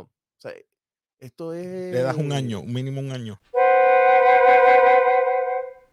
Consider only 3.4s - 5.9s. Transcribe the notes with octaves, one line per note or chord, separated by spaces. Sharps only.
B4 C5 F#5